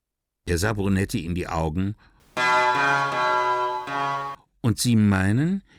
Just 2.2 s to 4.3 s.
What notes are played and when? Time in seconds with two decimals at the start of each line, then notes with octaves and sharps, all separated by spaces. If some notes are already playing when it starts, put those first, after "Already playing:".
2.37 B2
2.75 C#3
3.12 B2
3.87 C#3